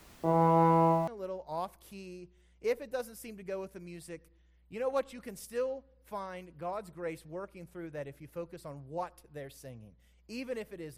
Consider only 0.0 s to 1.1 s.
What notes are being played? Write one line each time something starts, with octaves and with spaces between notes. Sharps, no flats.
E3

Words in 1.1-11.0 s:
a little off key, if it doesn't seem to go with the music, you know what? You can still find God's grace working through that if you focus on what they're singing, even if it is